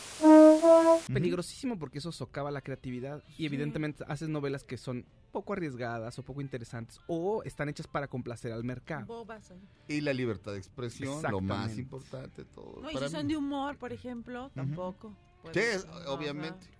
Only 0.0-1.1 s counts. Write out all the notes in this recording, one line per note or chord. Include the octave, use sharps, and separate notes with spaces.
D#4
E4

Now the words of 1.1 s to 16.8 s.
peligrosísimo porque eso socava la creatividad y evidentemente haces novelas que son poco arriesgadas o poco interesantes o están hechas para complacer al mercado. Bobas ahí. Y la libertad de expresión, lo más importante de todo. No, y si son mí. de humor, por ejemplo, tampoco. Sí, Puedes- obviamente.